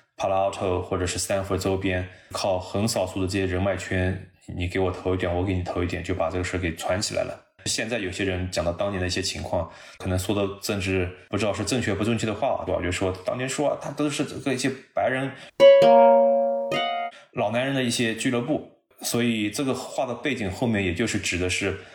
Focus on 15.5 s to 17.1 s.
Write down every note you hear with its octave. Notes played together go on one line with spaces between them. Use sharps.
C#5 B5
A#3
D#5 F5 F#5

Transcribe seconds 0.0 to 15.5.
Palo Alto 或者是山湖的周边，靠很少数的这些人脉圈。你给我投一点，我给你投一点，就把这个事给传起来了。现在有些人讲到当年的一些情况，可能说的政治不知道是正确不正确的话，对吧？就说当年说他都是这个一些白人